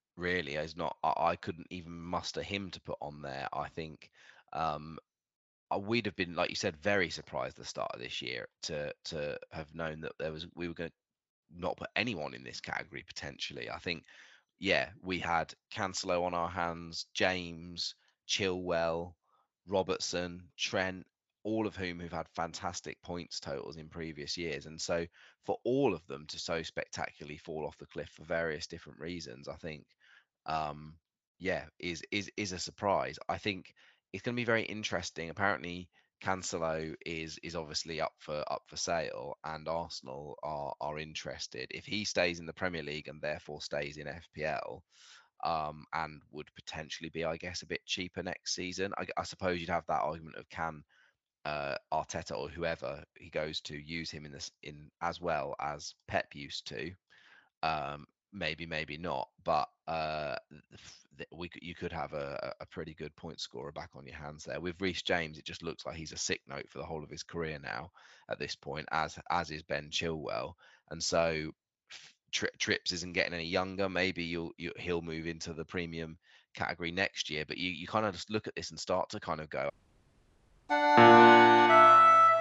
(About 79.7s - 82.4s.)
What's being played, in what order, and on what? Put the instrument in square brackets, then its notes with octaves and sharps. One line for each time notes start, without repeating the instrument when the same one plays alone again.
[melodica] D4 F#5
[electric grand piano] A#2
[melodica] E5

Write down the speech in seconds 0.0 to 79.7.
really is not. I, couldn't even muster him to put on there. I think um, uh, we'd have been, like you said, very surprised at the start of this year to to have known that there was we were going to not put anyone in this category potentially. I think, yeah, we had Cancelo on our hands, James, Chilwell, Robertson, Trent, all of whom have had fantastic points totals in previous years. And so for all of them to so spectacularly fall off the cliff for various different reasons, I think um yeah, is is is a surprise. I think it's going to be very interesting. Apparently Cancelo is is obviously up for up for sale, and Arsenal are are interested. If he stays in the Premier League and therefore stays in FPL, um, and would potentially be, I guess, a bit cheaper next season. I, I suppose you'd have that argument of can uh, Arteta or whoever he goes to use him in this in as well as Pep used to. Um, maybe, maybe not, but uh, we you could have a, a pretty good point scorer back on your hands there. With Reece James, it just looks like he's a sick note for the whole of his career now at this point, as as is Ben Chilwell, and so Tri- Trips isn't getting any younger. Maybe you'll, you, he'll move into the premium category next year. But you, you kind of just look at this and start to kind of go,